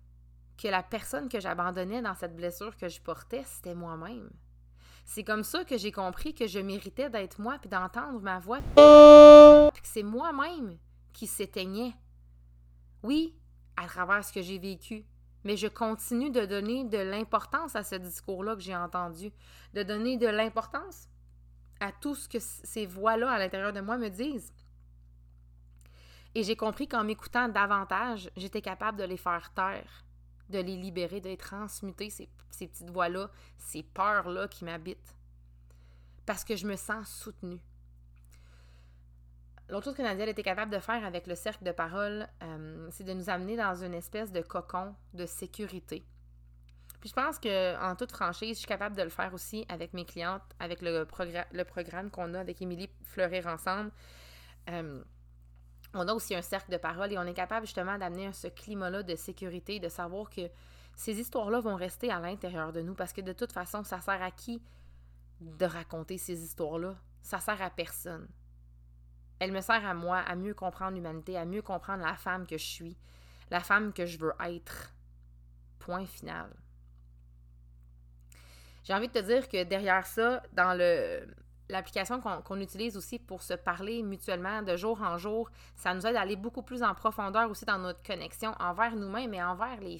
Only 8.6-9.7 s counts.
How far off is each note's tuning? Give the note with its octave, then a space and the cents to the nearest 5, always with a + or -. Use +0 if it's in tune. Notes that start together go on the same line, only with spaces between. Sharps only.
D4 +20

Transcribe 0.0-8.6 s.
que la personne que j'abandonnais dans cette blessure que je portais, c'était moi-même. C'est comme ça que j'ai compris que je méritais d'être moi, puis d'entendre ma voix,